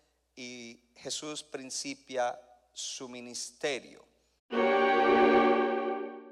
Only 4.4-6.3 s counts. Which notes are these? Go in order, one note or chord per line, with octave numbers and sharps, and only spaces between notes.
A#3 D4 F#4 G4 C#5 G5